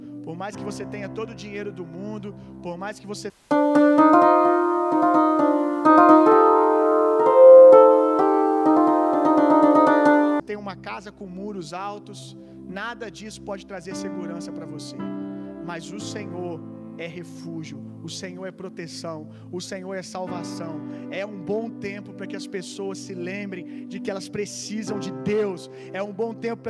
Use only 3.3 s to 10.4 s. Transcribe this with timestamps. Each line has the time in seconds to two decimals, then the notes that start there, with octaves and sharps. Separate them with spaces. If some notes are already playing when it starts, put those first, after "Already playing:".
3.51 D4
3.75 D4
3.98 D#4
4.13 F4
4.21 D#4
4.45 F4
4.92 D#4
5.02 F4
5.14 D#4
5.39 D4
5.85 D#4
5.98 F4
6.09 D#4
6.26 A4
6.31 G4
7.19 A#4
7.26 C5
7.72 A4
8.19 G4
8.65 D#4
8.76 F4
8.87 D#4
9.13 D4
9.25 D#4
9.37 D4
9.50 D#4
9.63 D4
9.75 D#4
9.87 D4
10.05 D4